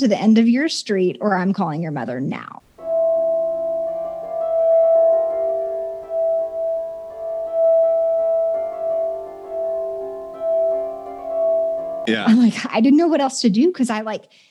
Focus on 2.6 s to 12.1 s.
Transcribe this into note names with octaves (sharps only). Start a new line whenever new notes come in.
F3 C#4 E4 C#5 E5
F3 C#4 E4
F3 C#4 E4
F3 C#4 E4 D5 F5
G5
D5 F5
A#3 E4 D5 F5
C#5 E5
A#3 E4 E5 G5
D5 F5
C#5 E5
A#3 E4 F4 A4
G4 A#4
A#3 E4 D5 F5
D5 F5
A3 E4
A3 E4 E5 G5
A3 E4
A3 E4
A3 E4 D5 F5
A3 E4 E5 G5
E5 G5
A3 E4 E5 G5
A3 E4 E5 G5
G3 D4 F4 D5 F5
C#5 E5
G3 D4 F4 D5 F5
G3 D4 F4 D5 F5
C#5 E5
G3 D4 F4
G3 C#4 F4
G3 C#4 F4 E5 G5
G3 C#4 F4 D5 F5
G3 C#4 F4 D5 F5
C#5 E5
C#5 E5
F3 A#3 C#4 E4
F3 A#3 C#4 E4 D5 F5